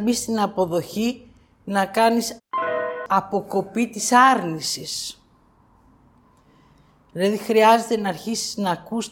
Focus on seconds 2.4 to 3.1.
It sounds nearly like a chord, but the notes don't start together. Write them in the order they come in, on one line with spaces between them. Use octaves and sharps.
C6 E5 B4 D#5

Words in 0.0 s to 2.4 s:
μπεις στην αποδοχή να κάνεις